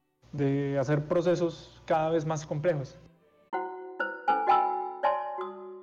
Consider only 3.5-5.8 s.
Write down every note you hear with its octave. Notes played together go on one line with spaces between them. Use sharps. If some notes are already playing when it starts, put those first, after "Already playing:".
E4 F#4 C5 F#5
E4 B4 C5
C#4 E4 A4 B4 C5 G#5
F#4 D#5 G5 G#5 B5 E6
C#5 D5 E5 G#5 A5 C6
F#4 D#6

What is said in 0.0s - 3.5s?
de, hacer procesos cada vez más complejos.